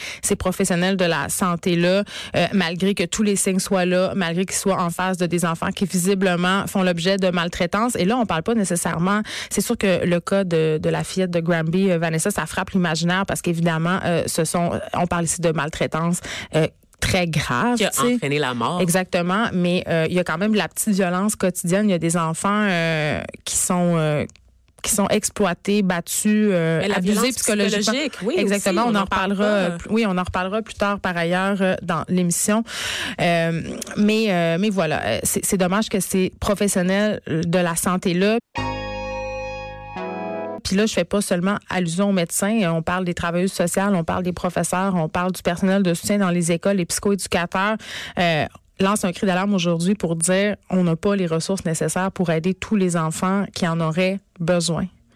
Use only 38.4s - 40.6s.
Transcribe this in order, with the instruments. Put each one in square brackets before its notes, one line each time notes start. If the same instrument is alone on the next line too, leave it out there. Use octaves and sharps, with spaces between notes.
[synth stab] G#1 A#5 C#6 [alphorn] C5 [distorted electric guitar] G#5
[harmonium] G#2 B3 E4 [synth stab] F#3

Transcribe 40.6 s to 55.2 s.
Puis là, je fais pas seulement allusion aux médecins. On parle des travailleuses sociales, on parle des professeurs, on parle du personnel de soutien dans les écoles, les psychoéducateurs lance un cri d'alarme aujourd'hui pour dire on n'a pas les ressources nécessaires pour aider tous les enfants qui en auraient besoin.